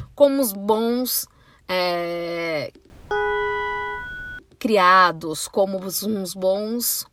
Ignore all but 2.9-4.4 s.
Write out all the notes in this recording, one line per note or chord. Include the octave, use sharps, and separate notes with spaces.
G#4 B5 F#6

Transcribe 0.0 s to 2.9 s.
como os bons é,